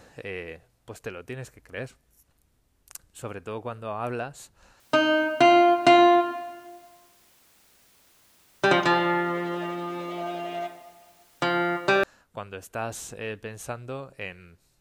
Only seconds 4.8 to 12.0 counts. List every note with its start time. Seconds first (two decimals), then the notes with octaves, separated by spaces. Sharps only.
4.93 D#4
5.40 F4
5.86 F4
8.64 G3
8.71 F3
8.85 F3
11.42 F3
11.88 G3